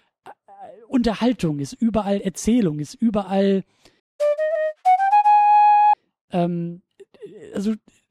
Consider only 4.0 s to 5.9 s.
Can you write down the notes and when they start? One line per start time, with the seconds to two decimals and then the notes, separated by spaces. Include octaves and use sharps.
4.20 D5
4.37 D#5
4.51 E5
4.55 D#5
4.85 F#5
4.98 G5
5.11 G#5
5.24 G#5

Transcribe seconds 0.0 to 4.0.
äh, Unterhaltung, ist überall Erzählung, ist überall,